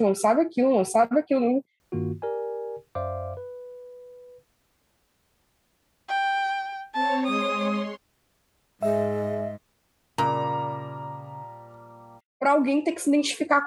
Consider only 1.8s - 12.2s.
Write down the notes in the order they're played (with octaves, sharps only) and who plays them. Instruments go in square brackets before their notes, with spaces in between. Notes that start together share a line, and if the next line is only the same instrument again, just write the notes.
[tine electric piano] G2 D#3 A#3 F4 F#4
G4 A#4 D5 G#5
F#2 C5 D5 E5 F5 D6
B4
[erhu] G5
[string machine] C4 C#5 [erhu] A5
[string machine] G#3 C#5 C6 [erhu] D#6
[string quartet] G#2 [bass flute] G#3 [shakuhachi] D#5 [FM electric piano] E5
[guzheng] A#2 [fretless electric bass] C#3 [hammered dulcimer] F3 G3 A#3 [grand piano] A#5